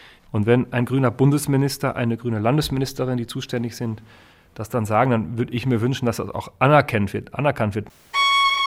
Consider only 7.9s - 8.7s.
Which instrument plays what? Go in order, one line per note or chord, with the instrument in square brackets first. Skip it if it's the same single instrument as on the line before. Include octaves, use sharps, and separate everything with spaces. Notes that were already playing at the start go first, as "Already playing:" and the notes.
[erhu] C#6